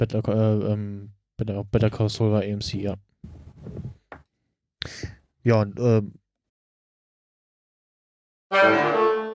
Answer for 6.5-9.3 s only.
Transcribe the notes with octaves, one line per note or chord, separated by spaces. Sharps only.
G3
A2
D3
A#2
A3